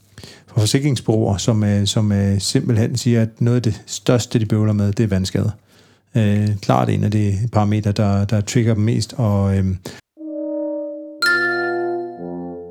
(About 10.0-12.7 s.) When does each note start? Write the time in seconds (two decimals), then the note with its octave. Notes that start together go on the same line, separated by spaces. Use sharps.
10.20 D#4 D5
11.22 B2 F4 F6 A6
12.18 F2